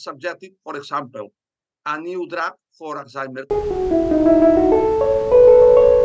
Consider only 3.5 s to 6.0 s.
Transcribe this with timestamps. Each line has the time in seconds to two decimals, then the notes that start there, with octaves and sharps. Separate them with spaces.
3.51 G#4
3.71 F#4
3.91 E4
4.11 D#4
4.26 E4
4.42 E4
4.57 F#4
4.72 A4
5.01 C#5
5.32 B4
5.47 A4
5.62 C#5
5.77 C#5